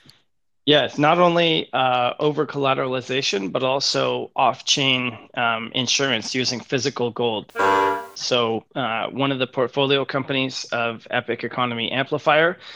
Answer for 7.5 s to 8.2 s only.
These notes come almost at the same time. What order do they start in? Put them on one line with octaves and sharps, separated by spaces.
A#3 G2 G3